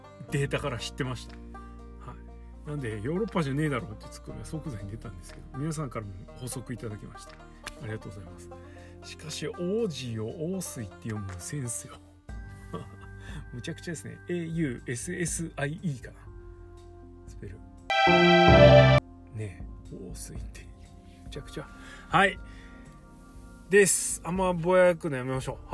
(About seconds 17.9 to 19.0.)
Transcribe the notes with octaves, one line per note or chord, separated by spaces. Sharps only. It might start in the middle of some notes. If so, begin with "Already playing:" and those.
Already playing: E5 G5
F3
C2 D5